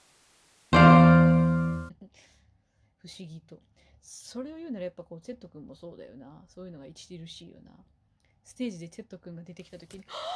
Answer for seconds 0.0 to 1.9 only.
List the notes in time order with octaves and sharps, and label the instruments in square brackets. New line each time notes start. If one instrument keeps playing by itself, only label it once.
[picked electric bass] E2 [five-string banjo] C5 D5 F5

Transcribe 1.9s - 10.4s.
不思議と。それを言うならやっぱこう、チェット君もそうだよな。そういうのが著しいよな。ステージでチェット君が出てきた時に、